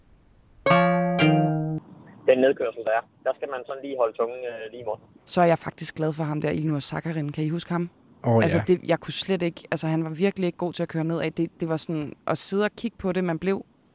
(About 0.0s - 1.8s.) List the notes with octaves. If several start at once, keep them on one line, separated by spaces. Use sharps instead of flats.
F3 C#5
D#3 F5 G5